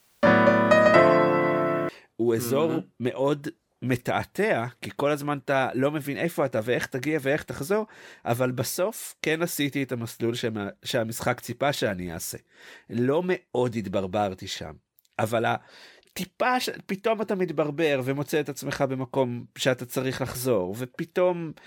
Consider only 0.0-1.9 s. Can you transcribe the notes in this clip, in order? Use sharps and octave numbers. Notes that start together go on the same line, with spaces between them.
A2 F#3 B3 D5
D5
D#5
D#5
D3 F3 A3 C4 E5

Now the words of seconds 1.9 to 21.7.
הוא אזור Mhm. מאוד מתעתע כי כל הזמן אתה לא מבין איפה אתה ואיך תגיע ואיך תחזור אבל בסוף כן עשיתי את המסלול שמה, שהמשחק ציפה שאני אעשה. לא מאוד התברברתי שם אבל טיפה ש... פתאום אתה מתברבר ומוצא את עצמך במקום שאתה צריך לחזור ופתאום